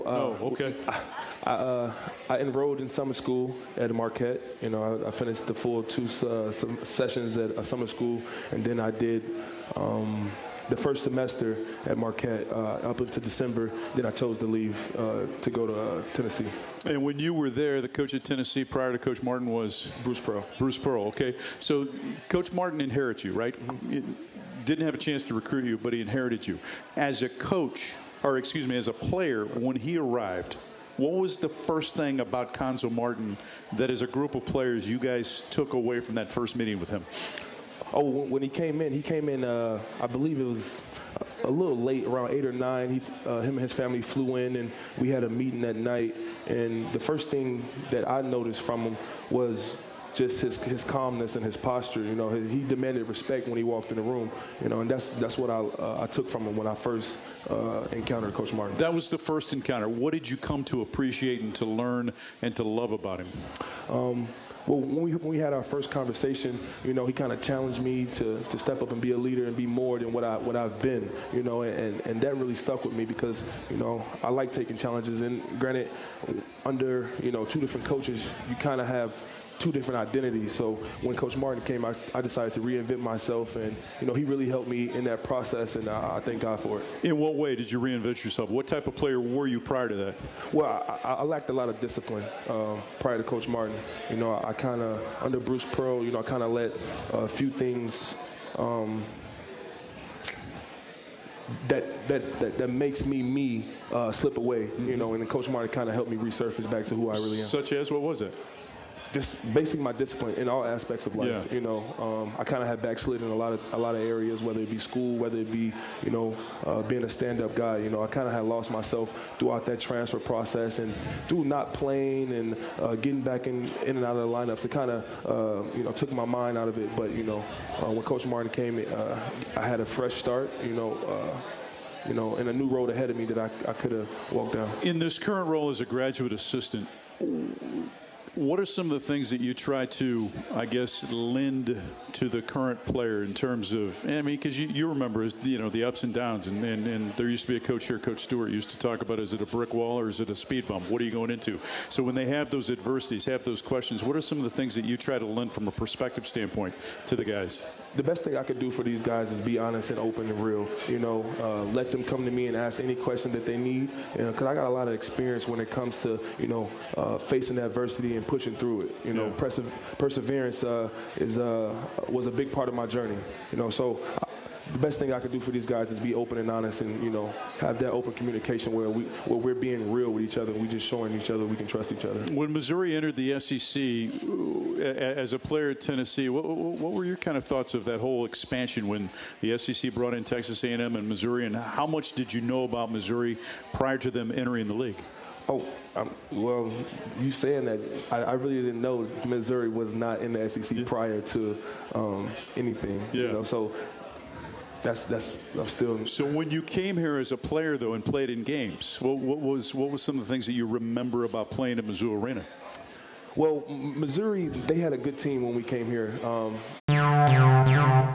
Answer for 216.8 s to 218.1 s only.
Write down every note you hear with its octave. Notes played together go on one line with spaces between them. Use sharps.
D3
C3
C3
D3
C3